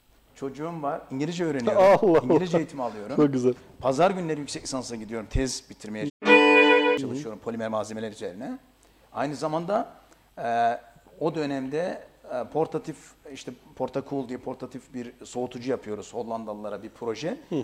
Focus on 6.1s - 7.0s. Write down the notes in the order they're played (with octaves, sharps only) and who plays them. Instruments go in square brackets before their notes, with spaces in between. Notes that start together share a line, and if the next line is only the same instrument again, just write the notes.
[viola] D3 B4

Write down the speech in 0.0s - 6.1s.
Çocuğum var. İngilizce öğreniyorum. Allah İngilizce Allah. eğitim alıyorum. Çok güzel. Pazar günleri yüksek lisansa gidiyorum. Tez bitirmeye